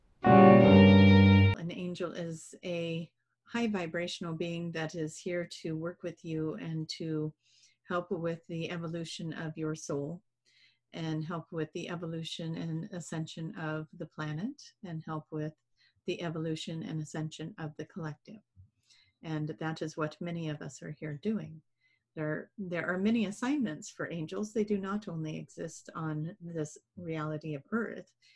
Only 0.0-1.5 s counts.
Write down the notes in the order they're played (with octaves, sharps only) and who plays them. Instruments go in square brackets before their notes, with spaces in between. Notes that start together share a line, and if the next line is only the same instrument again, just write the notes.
[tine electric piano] A#2 F#4 [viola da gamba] C#3 G3
[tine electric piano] G2 [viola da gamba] A#4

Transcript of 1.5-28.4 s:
An angel is a high vibrational being that is here to work with you and to help with the evolution of your soul. and help with the evolution and ascension of the planet and help with the evolution and ascension of the collective. And that is what many of us are here doing. There, there are many assignments for angels. They do not only exist on this reality of Earth,